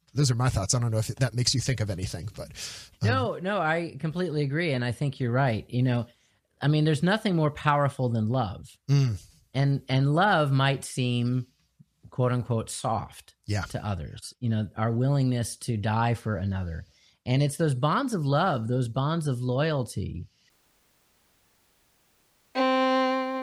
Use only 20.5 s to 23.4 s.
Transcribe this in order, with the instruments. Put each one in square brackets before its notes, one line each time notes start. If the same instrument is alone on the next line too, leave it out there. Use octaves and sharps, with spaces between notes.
[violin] C4